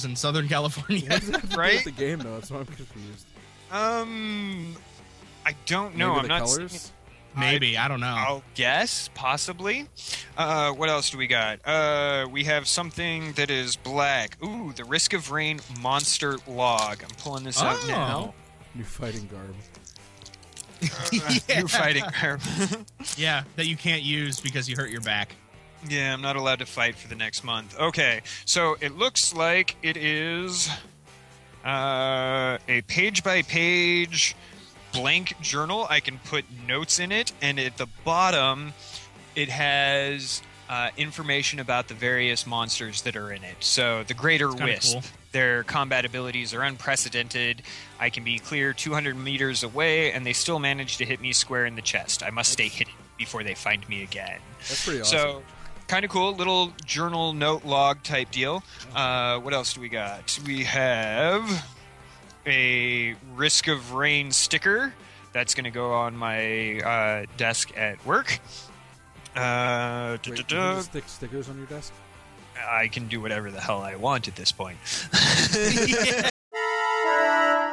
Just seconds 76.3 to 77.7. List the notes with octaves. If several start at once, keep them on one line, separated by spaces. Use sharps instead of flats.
A4 F5 A#5 B5
D4 E4 E5 A#5 B5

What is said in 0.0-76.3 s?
in Southern California. right. the game though, so I'm confused. Um, I don't know. Maybe I'm the not. colors. seeing- Maybe I don't know. I'll guess, possibly. Uh, what else do we got? Uh, we have something that is black. Ooh, the Risk of Rain monster log. I'm pulling this out Oh. now. New fighting garb. New fighting. Garb. yeah, that you can't use because you hurt your back. Yeah, I'm not allowed to fight for the next month. Okay, so it looks like it is uh, a page by page blank journal. I can put notes in it, and at the bottom, it has uh, information about the various monsters that are in it. So the Greater Wisp. cool. Their combat abilities are unprecedented. I can be clear 200 meters away, and they still manage to hit me square in the chest. I must stay hidden before they find me again. That's pretty awesome. So, kind of cool, little journal note log type deal. Uh, what else do we got? We have a Risk of Rain sticker that's going to go on my uh, desk at work. Uh, Wait, can you stick stickers on your desk? I can do whatever the hell I want at this point.